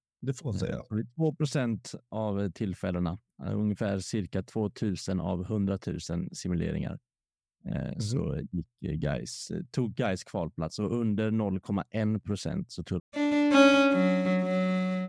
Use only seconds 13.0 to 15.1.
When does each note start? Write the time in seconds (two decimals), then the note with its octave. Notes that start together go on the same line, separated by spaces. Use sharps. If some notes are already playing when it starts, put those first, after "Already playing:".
13.14 D4
13.52 C#4
13.92 F#3
14.42 F#3